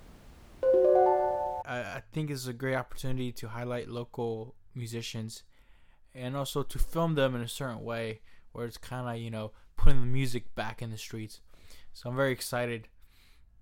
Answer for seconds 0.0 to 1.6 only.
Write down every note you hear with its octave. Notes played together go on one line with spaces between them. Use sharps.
C5
F#4
D5
F#5
A5